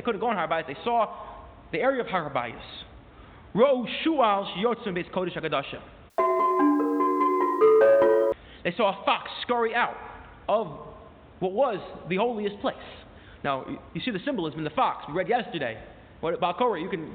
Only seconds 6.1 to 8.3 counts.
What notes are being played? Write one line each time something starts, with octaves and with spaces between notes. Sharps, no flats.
F#4 E5
F#4
D4
A#4
F#4
F#4
F4
A4
C#5 E5
F4